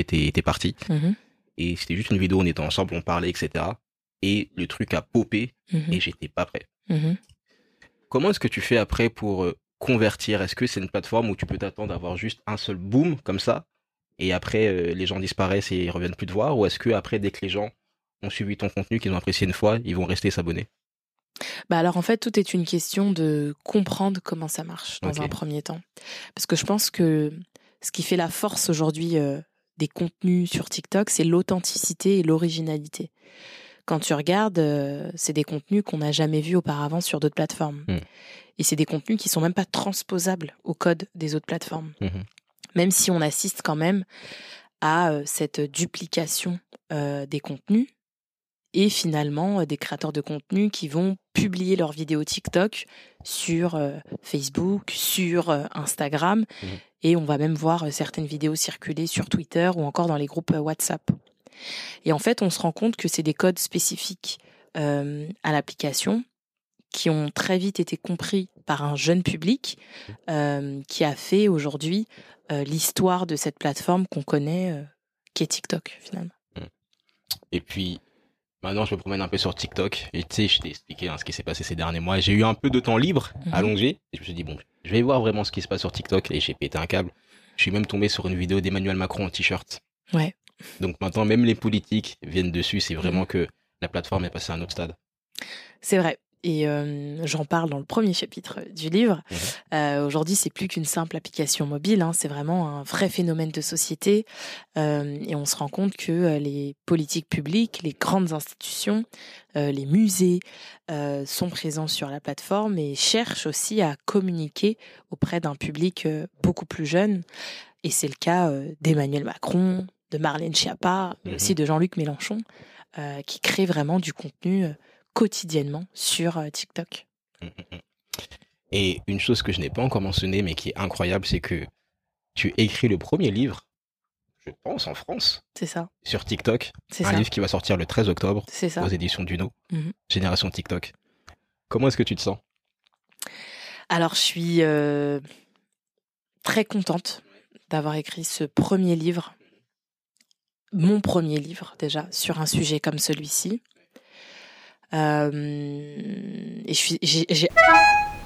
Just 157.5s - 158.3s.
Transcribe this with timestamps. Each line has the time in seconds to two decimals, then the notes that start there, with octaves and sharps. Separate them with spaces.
157.57 E5
157.63 F#5
157.68 E4
157.73 G#5